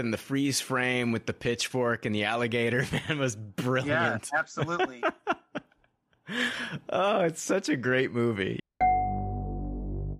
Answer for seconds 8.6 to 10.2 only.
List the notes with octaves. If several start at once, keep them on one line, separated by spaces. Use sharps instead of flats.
G1 F#5